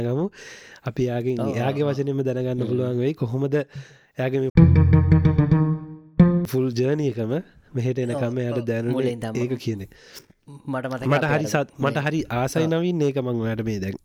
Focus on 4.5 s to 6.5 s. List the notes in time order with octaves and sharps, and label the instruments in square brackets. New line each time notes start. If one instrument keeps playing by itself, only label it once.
[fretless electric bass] F2 C3 E3
D#3
D#3
D#3
D#3
D3
D#3
F3